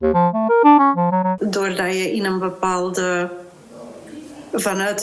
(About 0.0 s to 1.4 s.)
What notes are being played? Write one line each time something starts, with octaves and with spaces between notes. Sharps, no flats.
D#2
F3
A3
A#4
D4
C#4
F3
F#3
F#3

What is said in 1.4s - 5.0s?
doordat je in een bepaalde vanuit